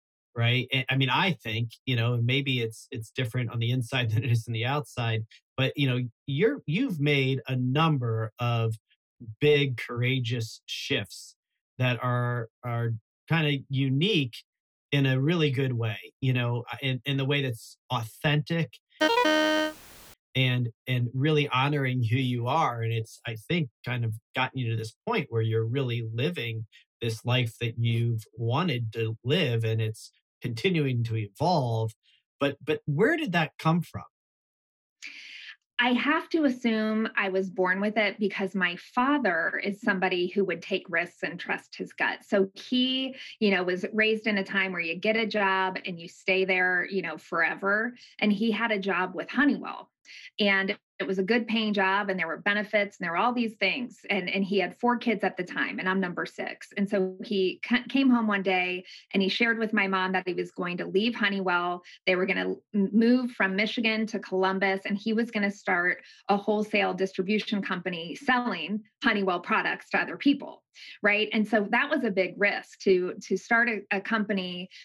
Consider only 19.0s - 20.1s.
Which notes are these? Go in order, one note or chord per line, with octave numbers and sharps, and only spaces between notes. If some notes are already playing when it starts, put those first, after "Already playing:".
D#4
A#4
B4
D#4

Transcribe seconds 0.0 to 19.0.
right? I mean i think you know maybe it's it's different on the inside than it is on the outside but you know you're you've made a number of big courageous shifts that are are kind of unique in a really good way you know uh, in, in the way that's authentic